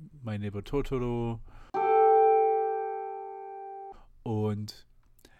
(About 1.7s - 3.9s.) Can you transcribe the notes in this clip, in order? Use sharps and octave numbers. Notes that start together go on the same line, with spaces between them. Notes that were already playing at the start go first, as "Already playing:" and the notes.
G4 A4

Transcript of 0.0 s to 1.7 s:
My Neighbor Totoro.